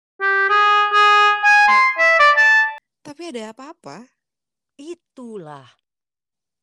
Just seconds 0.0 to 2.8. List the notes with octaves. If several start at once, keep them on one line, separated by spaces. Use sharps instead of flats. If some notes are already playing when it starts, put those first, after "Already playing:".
G4
G#4
G#4
G#5
C6
E5
D5
A5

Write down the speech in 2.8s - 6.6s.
tapi ada apa-apa. itulah